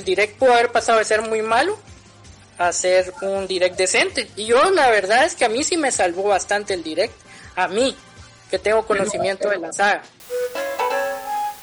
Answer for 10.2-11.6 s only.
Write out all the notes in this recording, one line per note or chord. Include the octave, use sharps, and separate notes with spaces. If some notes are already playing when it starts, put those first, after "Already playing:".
B4
E4 F4 C#5
C3 A4 B4 B5
C4 A4 C#5
G#5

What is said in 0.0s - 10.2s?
direct pudo haber pasado de ser muy malo a ser un direct decente. Y yo la verdad es que a mí sí me salvó bastante el direct. A mí, que tengo conocimiento de la saga.